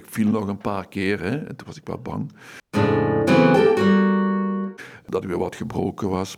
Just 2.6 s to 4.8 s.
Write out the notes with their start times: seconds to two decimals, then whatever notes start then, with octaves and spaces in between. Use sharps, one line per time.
2.73 F2 A2 C#3 G#3 D4
3.27 C#3 E3 F#3 A3 B3 C4
3.54 A#3 G4 A4 G5
3.77 G3 A#3 F#4